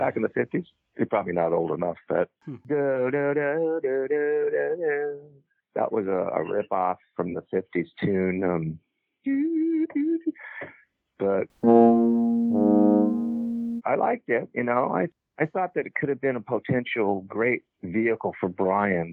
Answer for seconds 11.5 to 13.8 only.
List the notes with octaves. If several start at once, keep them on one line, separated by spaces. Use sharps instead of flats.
A#2 A#3
G#2